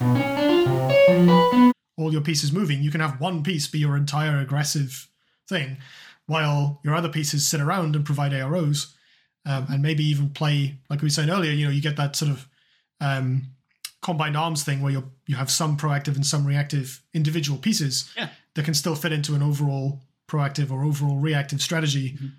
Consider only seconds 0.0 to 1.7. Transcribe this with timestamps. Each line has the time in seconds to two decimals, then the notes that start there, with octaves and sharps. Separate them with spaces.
0.01 B2
0.15 C#4
0.37 D4
0.49 F4
0.66 C3
0.90 C#5
1.08 F3
1.28 B4
1.52 B3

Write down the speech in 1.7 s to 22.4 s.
all your pieces moving. You can have one piece be your entire aggressive thing, while your other pieces sit around and provide AROs, um, and maybe even play like we were saying earlier. You know, you get that sort of um, combined arms thing where you you have some proactive and some reactive individual pieces Yeah. that can still fit into an overall proactive or overall reactive strategy Mm-hmm.